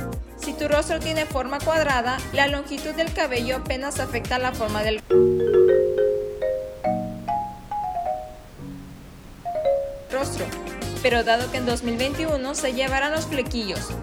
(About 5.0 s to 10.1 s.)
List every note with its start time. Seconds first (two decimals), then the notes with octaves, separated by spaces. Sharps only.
5.10 F#2 D#3 A#3 F#4 A#4
5.40 A#4
5.47 G#4
5.54 F#4 A#4
5.68 G#4 C5
5.98 G#4 C5
6.42 C5 D#5
6.84 A#2 F#3 A#3 D#4 D#5 F#5
7.28 F5 G#5
7.71 G#5
7.84 F#5
7.95 F5
8.06 D#5 F#5
8.59 C#3 F#3 C#4
9.45 F5
9.55 D#5
9.65 C#5 F5